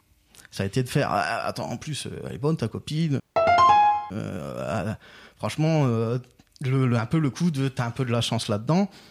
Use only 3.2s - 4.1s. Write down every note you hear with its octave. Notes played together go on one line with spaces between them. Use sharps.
E5
F5
C6
G#5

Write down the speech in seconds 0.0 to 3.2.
Ça a été de faire, ah, attends, en plus, euh, elle est bonne ta copine.